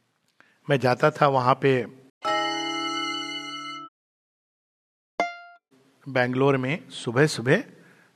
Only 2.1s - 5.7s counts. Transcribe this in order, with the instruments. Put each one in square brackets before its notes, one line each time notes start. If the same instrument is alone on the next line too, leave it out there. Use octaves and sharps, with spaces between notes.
[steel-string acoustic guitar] D3 E4 D#5 [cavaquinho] G#4 A#5 [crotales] E6 [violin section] F#6 C7
[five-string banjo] F5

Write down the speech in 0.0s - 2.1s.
मैं जाता था वहाँ पे